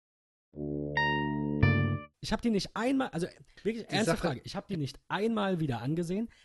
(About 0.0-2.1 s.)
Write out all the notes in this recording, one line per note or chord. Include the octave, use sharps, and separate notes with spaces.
D2
A#5
G2 C#3 A#3 D5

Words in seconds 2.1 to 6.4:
Ich habe die nicht einmal, also wirklich ernste Sache- Frage, ich habe die nicht einmal wieder angesehen.